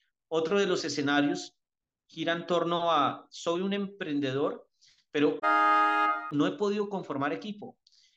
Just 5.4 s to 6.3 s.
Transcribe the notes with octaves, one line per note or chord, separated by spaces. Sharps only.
D#4 G#4 D#5 F5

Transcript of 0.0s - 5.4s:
Otro de los escenarios gira en torno a, soy un emprendedor, pero